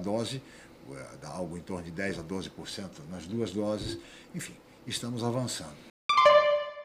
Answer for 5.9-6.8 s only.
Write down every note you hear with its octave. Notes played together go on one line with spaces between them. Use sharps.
D6
C6
D5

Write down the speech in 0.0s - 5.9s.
dose, é, dá algo em torno de 10% a 12% nas duas doses. Enfim, estamos avançando.